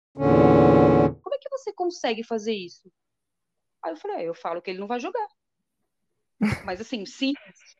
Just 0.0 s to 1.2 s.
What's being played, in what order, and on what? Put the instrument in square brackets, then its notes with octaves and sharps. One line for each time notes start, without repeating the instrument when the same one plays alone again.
[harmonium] E2 A#2 D3 C#4